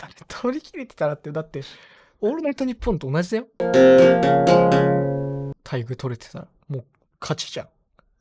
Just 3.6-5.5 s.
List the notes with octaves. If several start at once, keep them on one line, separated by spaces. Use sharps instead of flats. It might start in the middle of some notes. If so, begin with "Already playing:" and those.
Already playing: F3 A#3
C3
F3 A#3
C#3
F3 G#3
C#3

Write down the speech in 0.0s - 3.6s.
取り切れてたらって、だって、オールナイトニッポンと同じだよ。